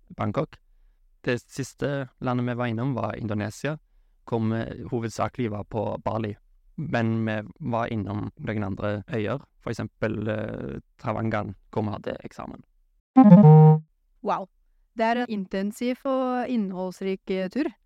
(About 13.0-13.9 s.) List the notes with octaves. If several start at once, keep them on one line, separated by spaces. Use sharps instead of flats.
C4
G#3
F3
G#3
D#3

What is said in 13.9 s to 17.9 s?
Wow. Det er en intensiv og innholdsrik eh, tur.